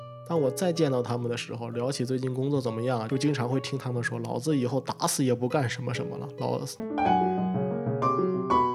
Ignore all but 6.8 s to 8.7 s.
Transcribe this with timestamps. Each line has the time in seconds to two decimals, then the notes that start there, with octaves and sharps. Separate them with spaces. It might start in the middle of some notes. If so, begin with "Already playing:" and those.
Already playing: A3
6.90 D4
6.98 G5
7.05 F#2 F#5 G#5
7.21 F#3
7.38 F#2
7.54 C#3
7.71 A#3
7.86 C#3
8.02 C3 C6 D6
8.18 F#3
8.34 C3
8.50 B2 B5 C#6